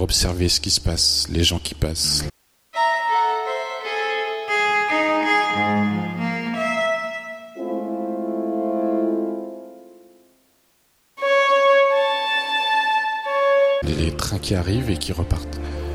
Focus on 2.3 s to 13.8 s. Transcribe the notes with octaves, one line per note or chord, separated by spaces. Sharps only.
E5 A#5
A4 F#5
C5 E5
G#4 A4
G#4
D#4
G#4
G#2
F3
A#3
E5
G#3 A3 C4 E4 F4
C#5
A5
C#5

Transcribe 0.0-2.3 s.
observer ce qui se passe, les gens qui passent,